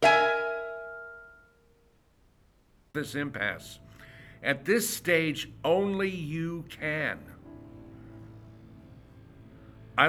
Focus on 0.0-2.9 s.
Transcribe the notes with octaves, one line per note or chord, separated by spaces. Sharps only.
A#4 E5 G#5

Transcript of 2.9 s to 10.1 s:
this impasse. At this stage, only you can. I